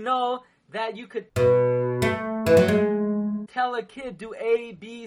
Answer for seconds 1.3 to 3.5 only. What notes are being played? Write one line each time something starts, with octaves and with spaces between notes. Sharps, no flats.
B2
A3
E3
F#3
G#3